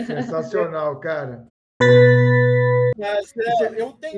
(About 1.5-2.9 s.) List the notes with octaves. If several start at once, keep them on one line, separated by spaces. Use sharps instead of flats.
B2 B4 B5 A6 B6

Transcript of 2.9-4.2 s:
Mas, é, eu tenho...